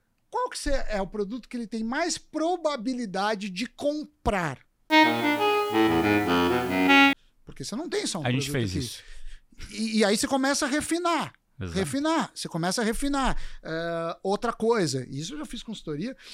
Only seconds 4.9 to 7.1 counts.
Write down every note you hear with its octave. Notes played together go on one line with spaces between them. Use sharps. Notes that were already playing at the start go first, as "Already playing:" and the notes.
D#4
A#2
D4
G#4
A2
E2
G#2
F2
B2
F#2
C#4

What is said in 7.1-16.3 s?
Porque você não tem só um a produto. A gente fez aqui. isso. E, e aí você começa a refinar. Exato. Refinar, você começa a refinar. Uh, outra coisa, isso eu já fiz consultoria,